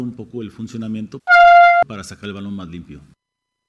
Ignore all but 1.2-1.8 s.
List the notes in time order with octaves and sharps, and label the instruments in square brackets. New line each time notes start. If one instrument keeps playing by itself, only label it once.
[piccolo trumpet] F5